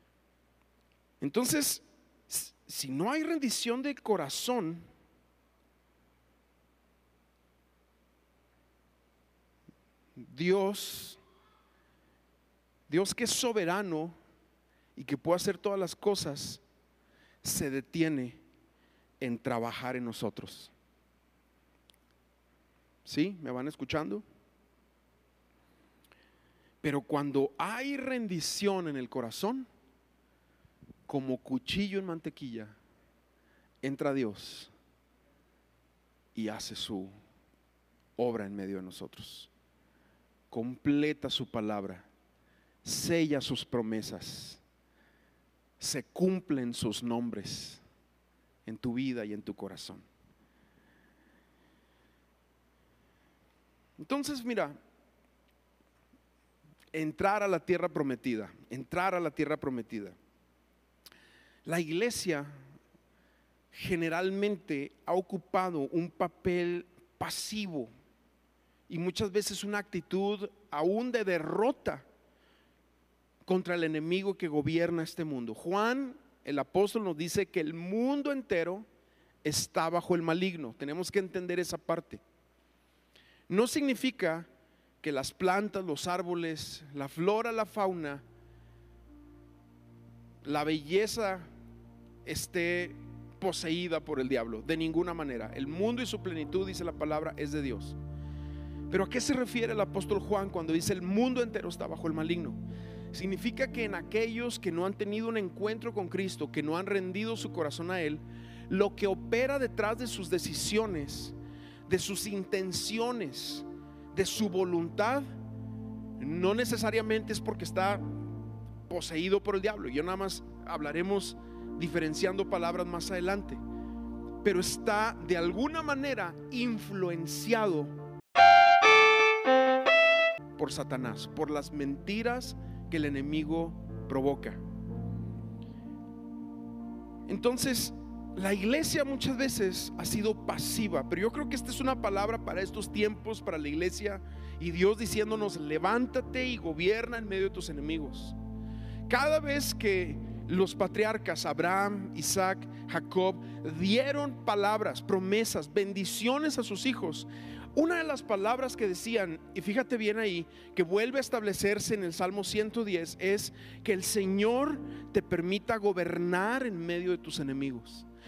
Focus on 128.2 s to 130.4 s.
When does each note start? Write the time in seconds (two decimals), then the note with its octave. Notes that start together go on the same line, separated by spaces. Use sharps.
128.35 F5 G5
128.82 A4 D6
129.45 C4
129.86 E5